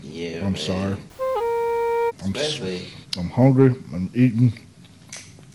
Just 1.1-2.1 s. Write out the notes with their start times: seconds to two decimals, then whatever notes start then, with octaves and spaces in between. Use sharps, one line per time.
1.20 C5
1.36 G#4
1.40 A#4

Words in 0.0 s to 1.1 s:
Yeah, I'm man. sorry.